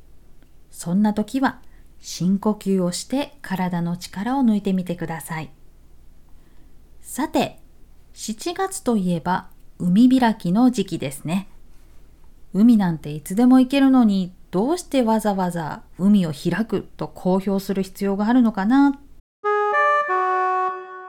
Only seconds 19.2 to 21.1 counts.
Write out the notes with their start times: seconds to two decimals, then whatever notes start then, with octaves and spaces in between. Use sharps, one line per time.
19.44 G#4
19.73 D5
20.09 F#4